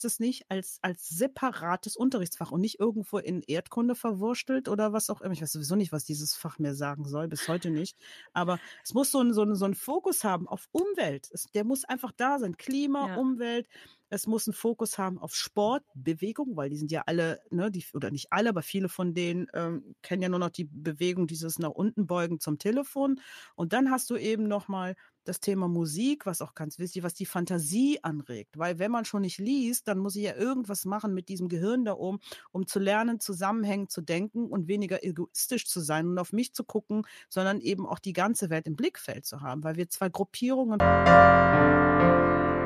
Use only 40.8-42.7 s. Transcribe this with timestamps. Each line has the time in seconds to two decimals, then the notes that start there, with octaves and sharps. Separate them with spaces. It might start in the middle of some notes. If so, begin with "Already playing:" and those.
Already playing: F1 D5 F5
41.06 F1 D5 F5
41.53 D3
42.00 F3